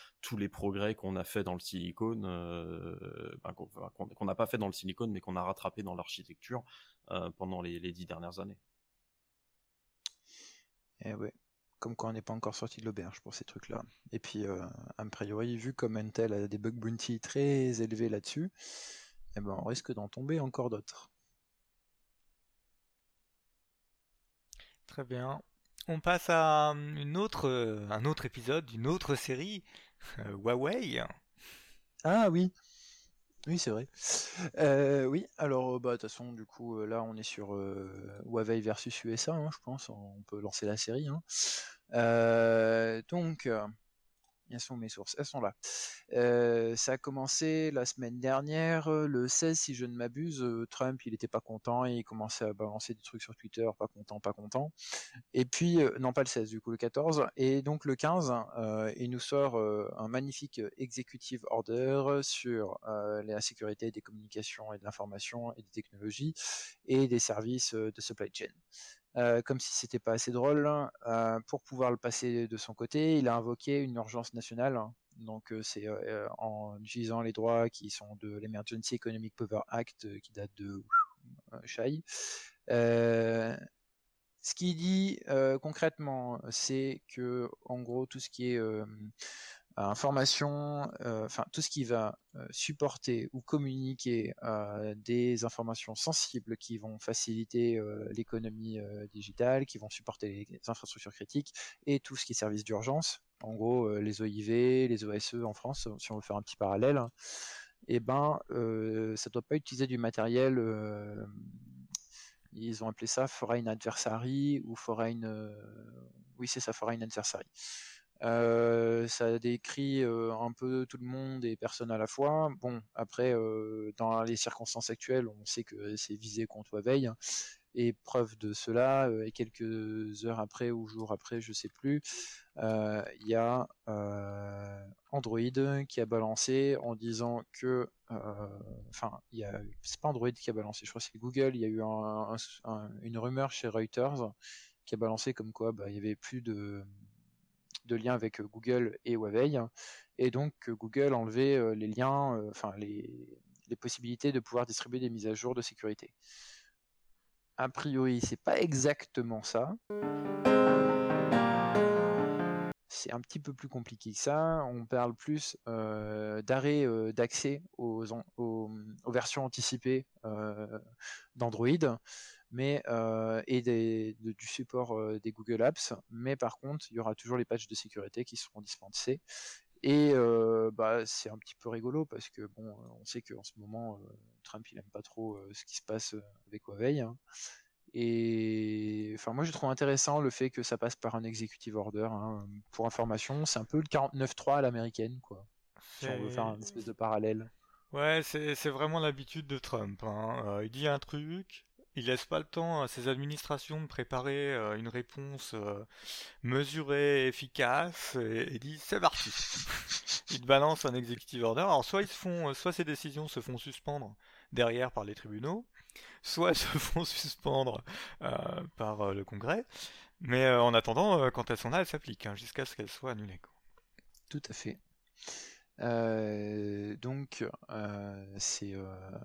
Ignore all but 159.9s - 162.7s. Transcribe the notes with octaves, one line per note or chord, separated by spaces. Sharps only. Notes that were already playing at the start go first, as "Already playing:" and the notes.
Already playing: G#3
D3
G3
C3 G#3 C4
D#3 G3
C3
D#3
G3
A#2 G3 A#3
F3
A#2 G#3
F3
D3
F3